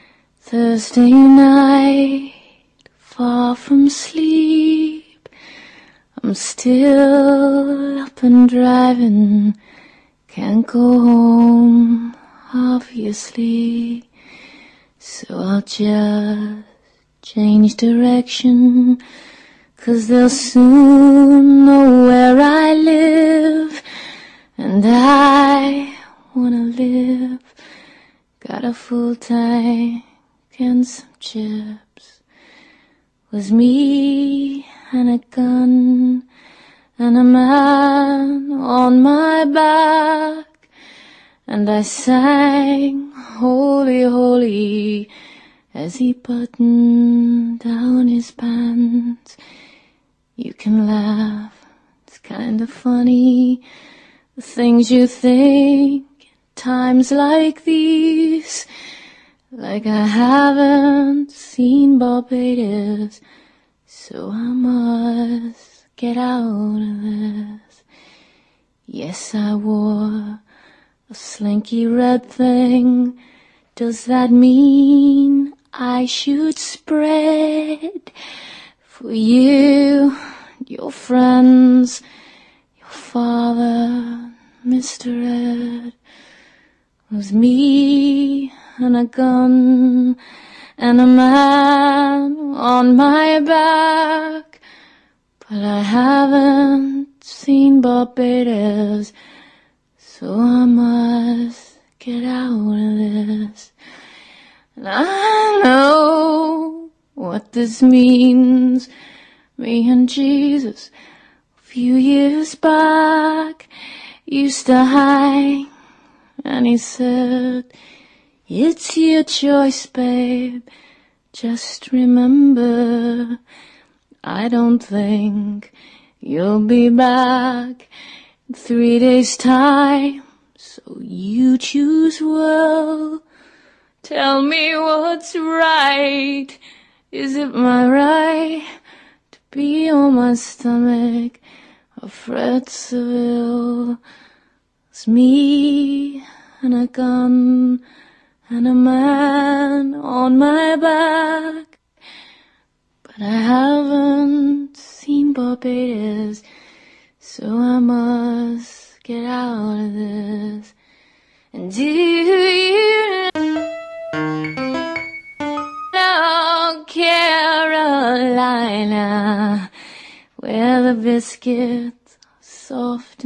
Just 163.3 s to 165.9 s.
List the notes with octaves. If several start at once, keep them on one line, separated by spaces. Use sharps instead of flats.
D#4
E5
D#3
C#7
C4
E4
C#7
D4
D#6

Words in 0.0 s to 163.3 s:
Thursday night, far from sleep. I'm still up and driving, can't go home, obviously. So I'll just change direction, cause they'll soon know where I live. And I wanna live. Got a full tank and some chips. Was me and a gun and a man on my back. And I sang, Holy, Holy, as he buttoned down his pants. You can laugh, it's kinda funny the things you think times like these. Like I haven't seen Barbados, so I must get out of this. Yes, I wore a slinky red thing. Does that mean I should spread for you, your friends, your father, Mr. Ed was me and a gun and a man on my back. But I haven't seen Barbados, so I must get out of this. And I know what this means. Me and Jesus, a few years back used to hang, and he said, It's your choice, babe. Just remember, I don't think you'll be back in three days' time, so you choose well. Tell me what's right. Is it my right to be on my stomach? A Fred Seville. It's me and a gun and a man on my back. But I haven't seen Barbados, so I must get out of this. And do you